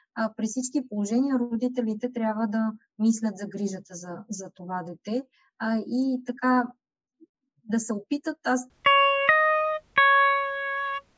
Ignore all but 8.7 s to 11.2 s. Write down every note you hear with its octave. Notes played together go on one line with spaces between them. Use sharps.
C#5
D#5
C#5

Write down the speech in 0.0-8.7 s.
А, при всички положения родителите трябва да мислят за грижата за, за това дете а, и така да се опитат, аз